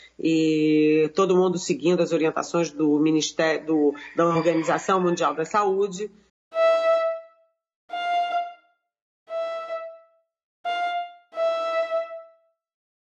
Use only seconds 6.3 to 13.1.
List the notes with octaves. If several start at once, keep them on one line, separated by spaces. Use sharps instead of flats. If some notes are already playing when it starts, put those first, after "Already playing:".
E5
F5
E5
F5
E5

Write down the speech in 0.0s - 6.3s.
e todo mundo seguindo as orientações do Ministério, do, da Organização Mundial da Saúde